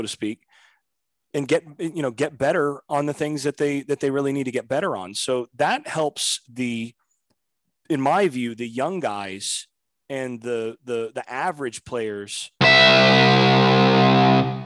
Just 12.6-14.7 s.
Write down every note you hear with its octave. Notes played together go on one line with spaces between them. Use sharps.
C2 E5